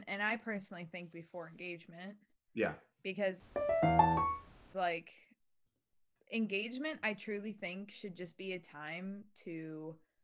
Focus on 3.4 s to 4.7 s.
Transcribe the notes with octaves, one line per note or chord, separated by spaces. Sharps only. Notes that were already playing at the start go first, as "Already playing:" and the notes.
D5
E5
E2 F5
A5
C#6